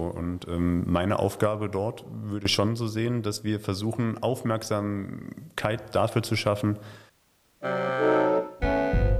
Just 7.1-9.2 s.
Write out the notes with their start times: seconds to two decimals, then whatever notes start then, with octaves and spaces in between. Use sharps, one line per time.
7.63 C3 F#3 D5
7.99 F#3 D#4 A4
8.62 D#3 A3 B3 C#4 E4
8.93 D1 G1 F3